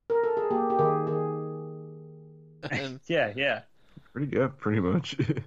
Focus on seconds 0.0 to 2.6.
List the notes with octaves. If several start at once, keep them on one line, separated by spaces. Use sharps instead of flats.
A#4
A4
G#4
A#3 G4
G4
D#3 G#4
D#3 G#4